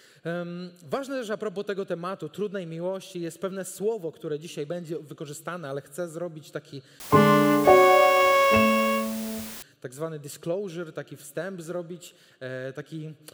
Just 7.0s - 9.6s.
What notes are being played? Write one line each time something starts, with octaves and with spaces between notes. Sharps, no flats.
D3 G#3 D4 C6
F#4 C#5 D5 F#5
A3 E7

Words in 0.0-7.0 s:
Ważne też a propos tego tematu, trudnej miłości, jest pewne słowo, które dzisiaj będzie wykorzystane, ale chcę zrobić taki